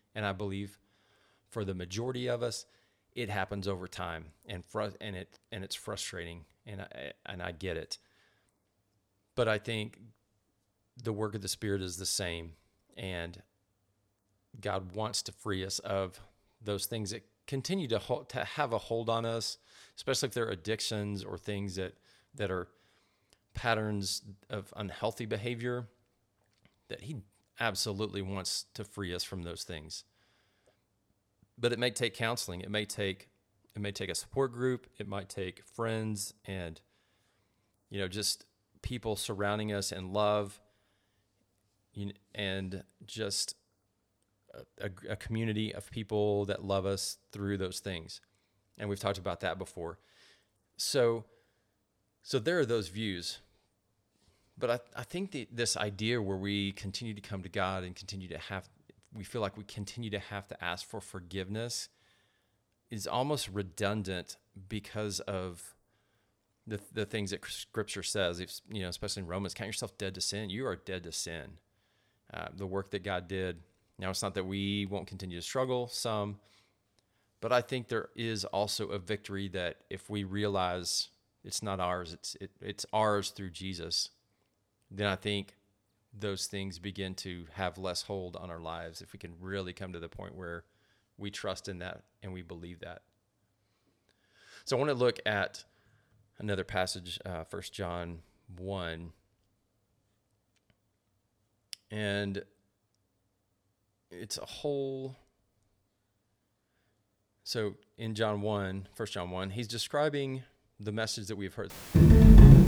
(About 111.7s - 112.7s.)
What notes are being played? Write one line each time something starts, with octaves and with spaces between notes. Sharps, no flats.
D#2 F3
A3
G1 G#2
C#3
F#3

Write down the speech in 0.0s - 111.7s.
And I believe for the majority of us, it happens over time and fr- and it and it's frustrating and I, and I get it. But I think the work of the spirit is the same and God wants to free us of those things that continue to hold, to have a hold on us, especially if they're addictions or things that that are patterns of unhealthy behavior. That He absolutely wants to free us from those things. But it may take counseling. It may take it may take a support group. It might take friends and you know just people surrounding us in love and just a, a community of people that love us through those things. And we've talked about that before. So, so there are those views. But I, I think this idea where we continue to come to God and continue to have, we feel like we continue to have to ask for forgiveness is almost redundant because of the, the things that scripture says, if, you know, especially in Romans, count yourself dead to sin. You are dead to sin. Uh, the work that God did now, it's not that we won't continue to struggle some, but I think there is also a victory that if we realize it's not ours, it's it, it's ours through Jesus, then I think those things begin to have less hold on our lives if we can really come to the point where we trust in that and we believe that. So I want to look at another passage, uh, 1 John 1. And it's a whole so in John 1, 1 John 1, he's describing the message that we've heard.